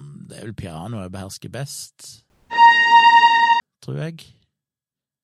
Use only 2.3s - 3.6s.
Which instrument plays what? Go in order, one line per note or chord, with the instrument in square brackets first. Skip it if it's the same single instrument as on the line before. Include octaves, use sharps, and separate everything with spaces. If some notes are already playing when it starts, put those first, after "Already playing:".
[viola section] A#5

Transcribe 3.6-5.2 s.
tror jeg.